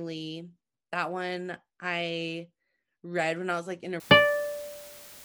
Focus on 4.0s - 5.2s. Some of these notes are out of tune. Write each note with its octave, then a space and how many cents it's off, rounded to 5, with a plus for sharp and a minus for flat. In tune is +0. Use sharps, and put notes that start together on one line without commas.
D5 -5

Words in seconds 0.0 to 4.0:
Lee. That one I read when I was like in a